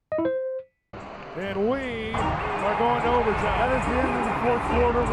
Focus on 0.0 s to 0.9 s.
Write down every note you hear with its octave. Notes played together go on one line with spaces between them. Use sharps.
D#5
E4
C5